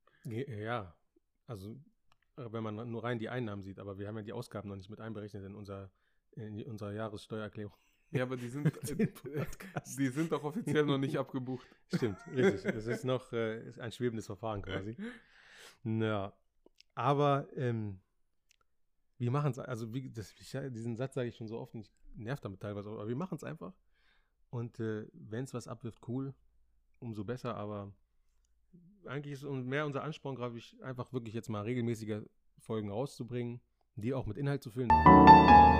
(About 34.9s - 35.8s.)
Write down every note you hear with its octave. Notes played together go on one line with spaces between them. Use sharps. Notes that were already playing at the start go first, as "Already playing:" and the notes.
Already playing: D#2 A5
D#3 F#3 A3 C#4 B5
A5
D#2 G#5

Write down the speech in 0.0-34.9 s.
Ja, also wenn man nur rein die Einnahmen sieht, aber wir haben ja die Ausgaben noch nicht mit einberechnet in, unser, in unserer Jahressteuererklärung. Ja, aber die sind, äh, die sind doch offiziell noch nicht abgebucht. Stimmt, richtig. Das ist noch äh, ein schwebendes Verfahren quasi. Ja, aber ähm, wir machen es, also wie, das, ich, diesen Satz sage ich schon so oft und ich nervt damit teilweise, aber wir machen es einfach. Und äh, wenn es was abwirft, cool, umso besser, aber eigentlich ist mehr unser Ansporn, glaube ich, einfach wirklich jetzt mal regelmäßige Folgen rauszubringen, die auch mit Inhalt zu füllen.